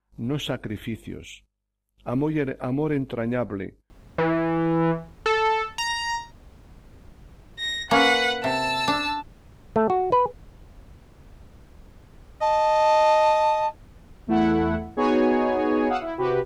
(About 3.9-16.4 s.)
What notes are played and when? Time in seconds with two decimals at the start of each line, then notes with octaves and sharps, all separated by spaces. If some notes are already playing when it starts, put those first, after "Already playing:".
4.18 E3
5.26 A4
5.78 A#5
7.59 A#6
7.91 A#3 C#4 B4 F#5
8.44 C3 A5 E6
8.88 D4
9.76 A3
9.90 F#4
10.12 B4
12.41 D#5 A5
14.27 E2 A3 E4 F#5
14.97 B3 D#4 F#4 G#4 C#5 G#5
15.89 F5 F#5 D#6 E6
16.01 E4
16.18 C3 F#4 G4 B4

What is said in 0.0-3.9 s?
no sacrificios, amor, amor entrañable,